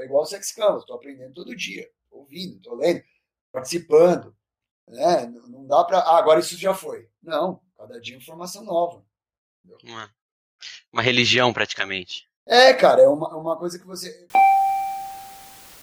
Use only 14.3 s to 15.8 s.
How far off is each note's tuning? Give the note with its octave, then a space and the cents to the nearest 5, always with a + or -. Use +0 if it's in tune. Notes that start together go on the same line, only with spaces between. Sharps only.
G5 -5